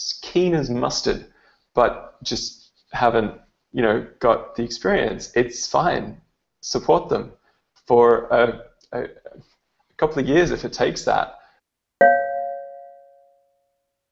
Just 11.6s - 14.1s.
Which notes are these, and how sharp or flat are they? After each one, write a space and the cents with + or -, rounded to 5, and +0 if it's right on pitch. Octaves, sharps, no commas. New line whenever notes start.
C#5 +0 F5 +0